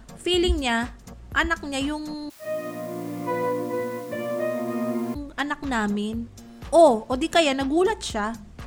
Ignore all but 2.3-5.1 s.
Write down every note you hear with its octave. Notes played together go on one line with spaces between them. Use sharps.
A#2 F3 B3 D4 F4 D#5
B4
B4
B2 A#3 F4 D5
D#5
D#5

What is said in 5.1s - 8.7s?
anak namin. O, o di kaya nagulat siya